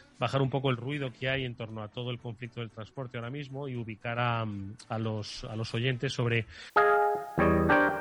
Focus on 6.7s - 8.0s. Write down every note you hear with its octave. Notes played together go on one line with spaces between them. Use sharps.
G#4 D#5 F5 G#5
E2 G3 C#5 D#5
D4 G4 A#4 C5 C#5 G5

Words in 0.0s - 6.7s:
bajar un poco el ruido que hay en torno a todo el conflicto del transporte ahora mismo y ubicar a, a, los, a los oyentes sobre